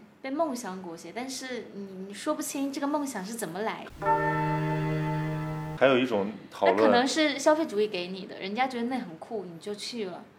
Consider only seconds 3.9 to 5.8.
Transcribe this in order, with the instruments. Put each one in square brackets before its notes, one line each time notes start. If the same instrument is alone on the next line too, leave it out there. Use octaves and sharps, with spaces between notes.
[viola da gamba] D#3 [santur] G3 A4
[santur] A5